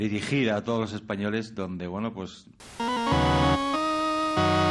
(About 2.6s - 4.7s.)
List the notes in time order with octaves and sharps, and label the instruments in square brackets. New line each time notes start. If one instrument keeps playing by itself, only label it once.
[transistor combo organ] A#3
B3
A#3
C#4
D#2 C#3 F#3 B3
C#4
D#4
F#2 D#3 F#3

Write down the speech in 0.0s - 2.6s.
dirigida a todos los españoles donde, bueno, pues